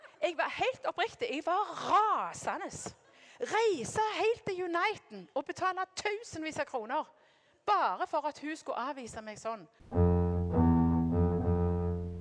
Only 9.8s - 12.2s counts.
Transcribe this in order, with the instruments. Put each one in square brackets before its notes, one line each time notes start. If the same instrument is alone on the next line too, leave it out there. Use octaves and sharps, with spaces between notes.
[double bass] F2
E2
F2
F2